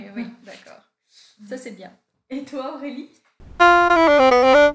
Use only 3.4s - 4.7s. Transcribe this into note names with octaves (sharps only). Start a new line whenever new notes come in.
F4
F4
E4
D4
C4
B3
C4
D4